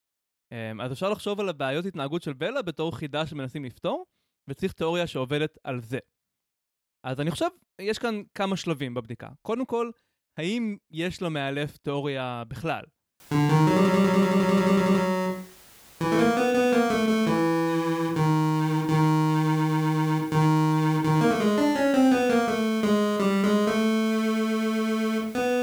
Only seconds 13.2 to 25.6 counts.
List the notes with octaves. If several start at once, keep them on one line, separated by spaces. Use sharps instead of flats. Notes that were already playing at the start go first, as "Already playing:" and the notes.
D3
D#3
F#3
G3
F#3
G3
F#3
G3
F#3
G3
F#3
G3
F#3
G3
F#3
G3
F#3
E3
A3
A#3
B3
B3
A#3
A3
A3
E3
D#3
D#3
D#3
D#3
A#3
A3
G#3
D4
C#4
C4
B3
A#3
A3
G#3
G3
G#3
A3
B3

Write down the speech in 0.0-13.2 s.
אמ, אז אפשר לחשוב על הבעיות התנהגות של בלה בתור חידה שמנסים לפתור, וצריך תיאוריה שעובדת על זה. אז אני חושב, יש כאן כמה שלבים בבדיקה. קודם כל, האם יש למאלף תיאוריה בכלל?